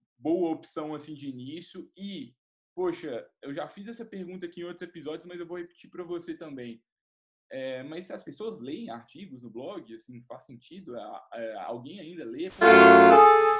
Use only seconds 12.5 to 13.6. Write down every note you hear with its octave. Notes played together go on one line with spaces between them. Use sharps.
F#2 F#3 A3 F4
G#4 A4